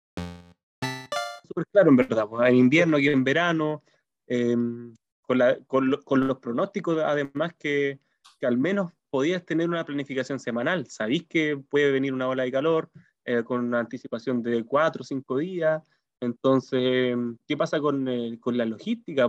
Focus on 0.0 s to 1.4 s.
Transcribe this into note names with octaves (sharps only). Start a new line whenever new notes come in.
F2
C3 A5 B6
D5 F5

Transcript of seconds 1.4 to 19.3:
súper claro en verdad pues, en invierno y en verano eh, con, la, con, lo, con, los pronósticos además que, que, al menos podías tener una planificación semanal sabéis que puede venir una ola de calor eh, con una anticipación de cuatro o cinco días entonces, ¿qué pasa con, eh, con la logística?